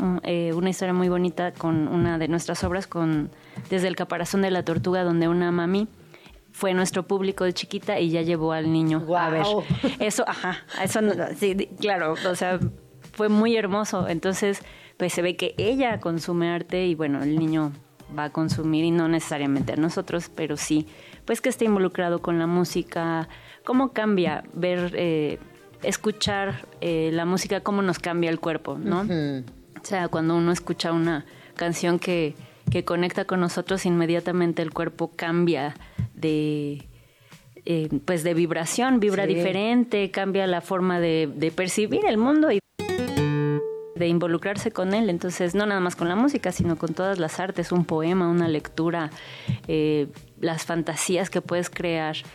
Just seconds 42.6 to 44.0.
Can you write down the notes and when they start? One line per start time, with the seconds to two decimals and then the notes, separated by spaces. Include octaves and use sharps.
42.79 G#4
42.89 F#4
42.98 B3
43.07 C#4
43.17 D3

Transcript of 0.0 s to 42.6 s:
eh, una historia muy bonita con una de nuestras obras, con desde el caparazón de la tortuga, donde una mami fue nuestro público de chiquita y ya llevó al niño Wow. a ver. Eso, ajá, eso, sí, claro, o sea, fue muy hermoso. Entonces, pues se ve que ella consume arte y bueno, el niño va a consumir y no necesariamente a nosotros, pero sí, pues que esté involucrado con la música, cómo cambia ver eh, escuchar eh, la música, cómo nos cambia el cuerpo, ¿no? O sea, cuando uno escucha una canción que, que conecta con nosotros, inmediatamente el cuerpo cambia de, eh, pues de vibración, vibra diferente, cambia la forma de, de, percibir el mundo y